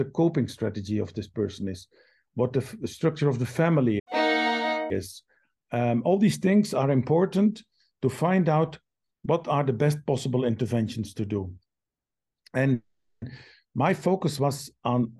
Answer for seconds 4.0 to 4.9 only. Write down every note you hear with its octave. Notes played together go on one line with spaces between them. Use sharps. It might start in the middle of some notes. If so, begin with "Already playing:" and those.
A#3 D#4 F#5